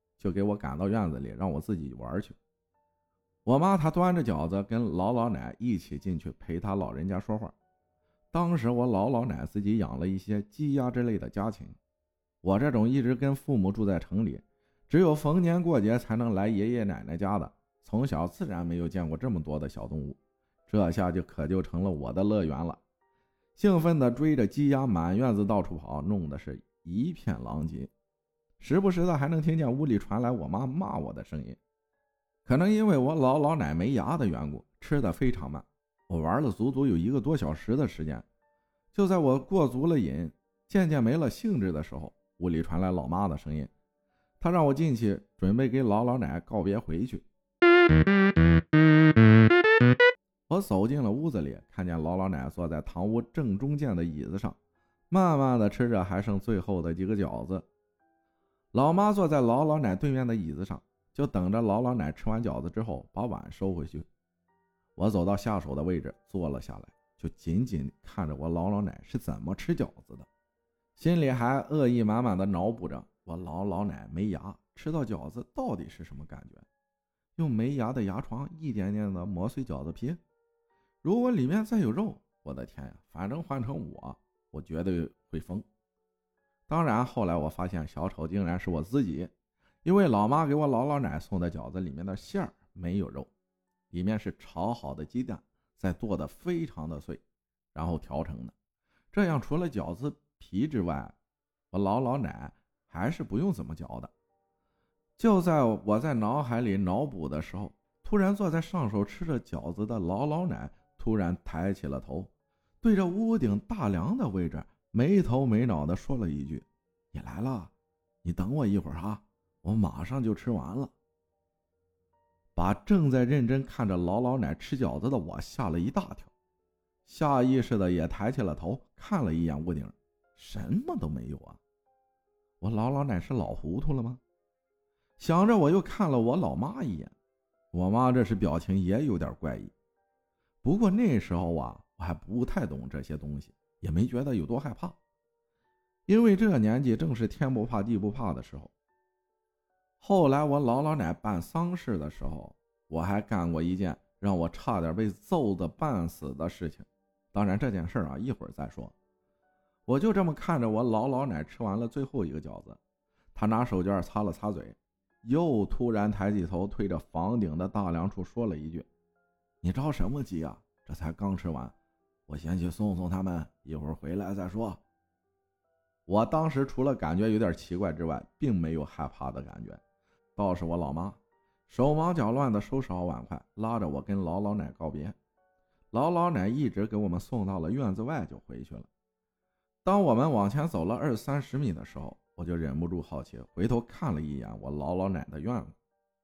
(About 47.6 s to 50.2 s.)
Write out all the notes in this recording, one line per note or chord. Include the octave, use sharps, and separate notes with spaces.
F4
D#2
G3
E2
D#3
A2
F4
A4
B2
B4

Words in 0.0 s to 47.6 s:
就给我赶到院子里，让我自己玩去。我妈她端着饺子跟老老奶一起进去陪她老人家说话。当时我老老奶自己养了一些鸡鸭之类的家禽，我这种一直跟父母住在城里，只有逢年过节才能来爷爷奶奶家的，从小自然没有见过这么多的小动物。这下就可就成了我的乐园了，兴奋地追着鸡鸭满院子到处跑，弄得是一片狼藉。时不时的还能听见屋里传来我妈骂我的声音。可能因为我老老奶没牙的缘故，吃的非常慢。我玩了足足有一个多小时的时间。就在我过足了瘾，渐渐没了兴致的时候，屋里传来老妈的声音，她让我进去，准备给老老奶告别回去。